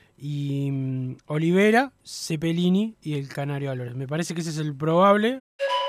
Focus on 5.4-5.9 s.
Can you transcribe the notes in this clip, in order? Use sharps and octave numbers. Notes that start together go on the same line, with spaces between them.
C#5
B5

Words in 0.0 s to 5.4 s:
y um, Olivera, Cepelini y el Canario Álvarez. Me parece que ese es el probable.